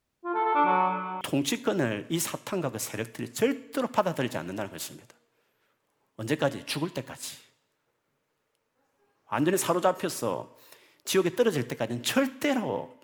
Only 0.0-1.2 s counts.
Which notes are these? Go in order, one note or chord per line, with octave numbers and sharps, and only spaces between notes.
F4
A4
A4
D4
F#3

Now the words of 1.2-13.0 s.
통치권을 이 사탄과 그 세력들이 절대로 받아들이지 않는다는 것입니다. 언제까지? 죽을 때까지. 완전히 사로잡혀서 지옥에 떨어질 때까지는 절대로